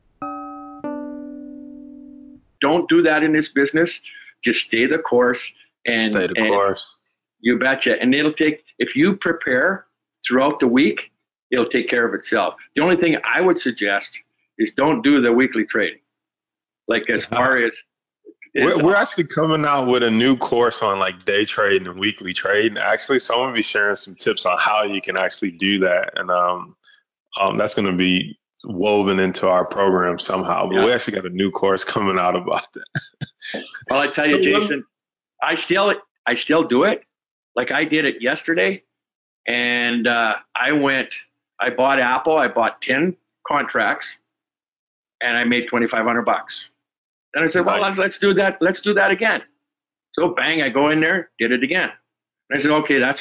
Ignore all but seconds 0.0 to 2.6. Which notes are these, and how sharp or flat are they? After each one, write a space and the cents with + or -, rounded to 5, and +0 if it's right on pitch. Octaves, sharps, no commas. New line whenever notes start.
D4 -30 G5 -35 D#6 +40
B3 +35 D4 +0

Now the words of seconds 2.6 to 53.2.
don't do that in this business. Just stay the course and stay the and course. You betcha. And it'll take if you prepare throughout the week, it'll take care of itself. The only thing I would suggest is don't do the weekly trading. Like as far as we're, we're, actually coming out with a new course on like day trading and weekly trading. Actually, so I'm gonna be sharing some tips on how you can actually do that, and um, um, that's gonna be woven into our program somehow. But yeah. we actually got a new course coming out about that. well, I tell you, Jason, I still I still do it. Like I did it yesterday, and uh, I went. I bought Apple. I bought ten contracts, and I made twenty five hundred bucks. Then I said, well, let's, let's do that. Let's do that again. So bang, I go in there, did it again. And I said, okay, that's